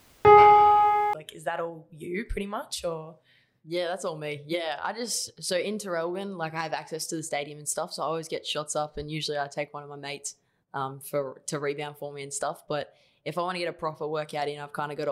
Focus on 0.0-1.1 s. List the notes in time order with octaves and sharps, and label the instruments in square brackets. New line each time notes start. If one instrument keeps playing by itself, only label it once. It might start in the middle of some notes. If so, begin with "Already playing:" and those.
[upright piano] G#4